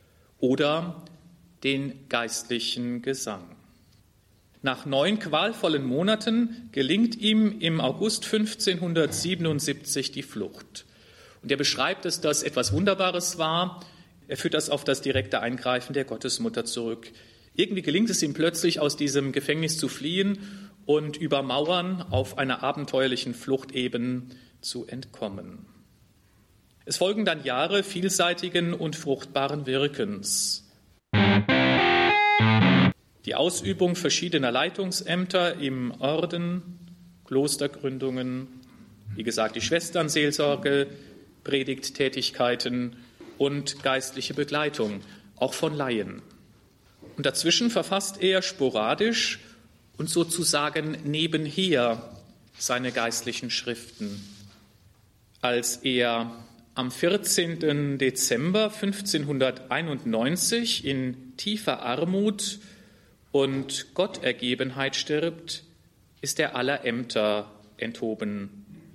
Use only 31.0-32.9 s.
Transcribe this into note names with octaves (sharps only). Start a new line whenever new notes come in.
G#2 G3
C4 E4
F4 G4
G#4
A2
F#2 C3